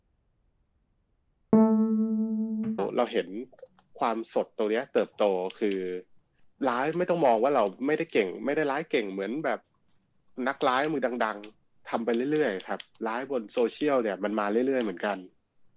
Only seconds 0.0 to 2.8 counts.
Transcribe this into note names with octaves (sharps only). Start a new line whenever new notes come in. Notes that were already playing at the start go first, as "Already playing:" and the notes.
A3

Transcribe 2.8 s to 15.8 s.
เราเห็นความสดตัวนี้เติบโตคือไลฟ์ไม่ต้องมองว่าเราไม่ได้เก่ง ไม่ได้ไลฟ์เก่งเหมือนแบบนักไลฟ์มือดัง ๆทำไปเรื่อยๆครับไลฟ์บนโซเชียลเนี่ยมันมาเรื่อยๆเหมือนกัน